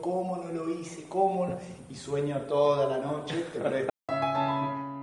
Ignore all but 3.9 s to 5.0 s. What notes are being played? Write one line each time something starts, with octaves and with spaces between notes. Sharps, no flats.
C#3 E5
G#5
C#3 A5
B5
C#3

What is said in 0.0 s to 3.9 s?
¿Cómo no lo hice? ¿Cómo no? Y sueño toda la noche.